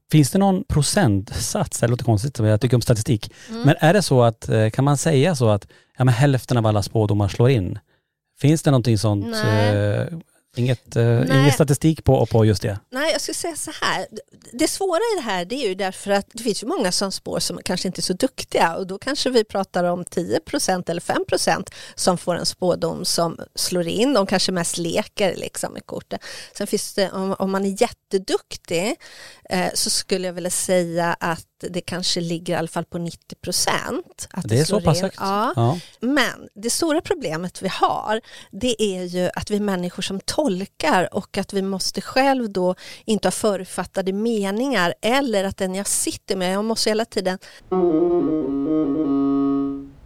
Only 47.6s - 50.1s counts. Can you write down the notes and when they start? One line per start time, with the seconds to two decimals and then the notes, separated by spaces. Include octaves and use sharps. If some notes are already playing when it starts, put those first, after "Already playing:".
47.72 F#3
47.80 F3
47.90 D#3
47.99 F3
48.09 F3
48.20 C#3
48.28 D#3
48.42 C3
48.47 C#3
48.66 D#3
48.84 C#3
48.95 D#3
49.04 C#3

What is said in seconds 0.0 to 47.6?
Finns det någon procentsats, det låter konstigt, jag tycker om statistik, Mm. men är det så att, eh, kan man säga så att ja, men hälften av alla spådomar slår in? Finns det någonting sånt, eh, inget, eh, ingen statistik på, på just det? Nej, jag skulle säga så här. Det svåra i det här det är ju därför att det finns ju många som spår som kanske inte är så duktiga och då kanske vi pratar om 10% eller 5% som får en spådom som slår in. De kanske mest leker liksom med korten. Sen finns det, om, om man är jätteduktig så skulle jag vilja säga att det kanske ligger i alla fall på 90%. Att Det är så pass högt? Ja. Ja. Men det stora problemet vi har det är ju att vi är människor som tolkar och att vi måste själv då inte ha förutfattade meningar eller att den jag sitter med, jag måste hela tiden